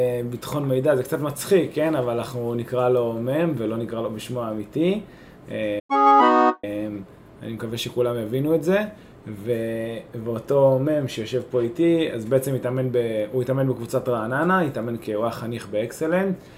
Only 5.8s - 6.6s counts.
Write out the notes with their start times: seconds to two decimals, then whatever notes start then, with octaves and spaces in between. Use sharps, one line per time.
5.90 C#4 G#4 C#6
6.06 C#6
6.19 B3 D#4 F#4 B5